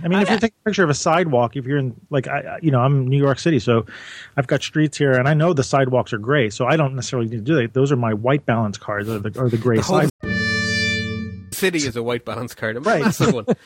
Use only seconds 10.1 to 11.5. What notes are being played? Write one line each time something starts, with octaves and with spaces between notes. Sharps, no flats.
F#2 A2 D5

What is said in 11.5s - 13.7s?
city is a white balance card, a Right. massive one.